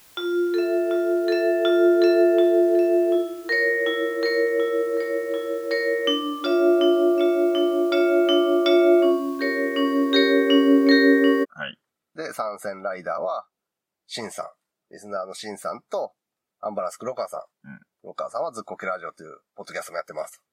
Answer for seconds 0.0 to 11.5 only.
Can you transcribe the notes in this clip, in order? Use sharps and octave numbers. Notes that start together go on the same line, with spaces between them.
F4
A4 E5
F4
A4 E5
F4
A4 E5
F4
A4 E5
E4
A#4 C#5
E4
A#4 C#5
E4
A#4 C#5
E4
A#4 C#5
D4
F4 C#5 E5
D4
F4 C#5 E5
D4
F4 C#5 E5
D4
F4 C#5 E5
C#4
G4 A#4 C#5
C#4
G4 A#4 C#5
C#4
G4 A#4 C#5
C#4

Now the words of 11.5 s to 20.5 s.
はい。で、参戦ライダーは、シンさん。リスナーのシンさんと、アンバランス黒川さん。うん黒川さんはズッコケラジオというポッドキャストもやってます。